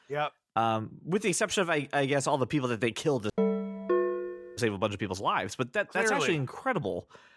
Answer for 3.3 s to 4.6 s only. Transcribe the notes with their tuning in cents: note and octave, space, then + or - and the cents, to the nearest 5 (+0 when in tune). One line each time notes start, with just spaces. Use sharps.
G3 +0 A4 +20 E5 +0
F4 +45 B4 +0